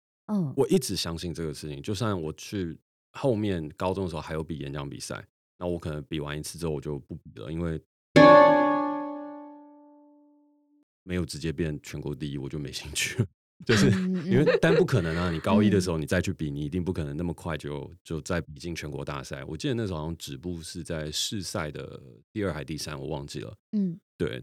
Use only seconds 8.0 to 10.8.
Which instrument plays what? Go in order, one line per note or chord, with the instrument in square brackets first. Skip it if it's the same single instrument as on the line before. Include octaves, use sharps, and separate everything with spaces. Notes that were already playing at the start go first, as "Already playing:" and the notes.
[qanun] D4 C#5 G#5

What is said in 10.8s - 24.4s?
没有直接变全国第一，我就没兴趣。就是因为但不可能啊！你高一的时候你再去比，你一定不可能那么快就就再比进全国大赛。我记得那时候好像止步是在市赛的第二还第三，我忘记了。嗯，对。